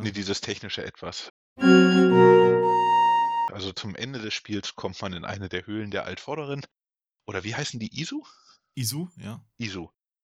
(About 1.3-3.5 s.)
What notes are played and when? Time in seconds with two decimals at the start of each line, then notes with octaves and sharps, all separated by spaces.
1.59 F#3 C4 F#4 F6 G#6
2.09 B2 F#3 A#4 A#5
2.65 A#5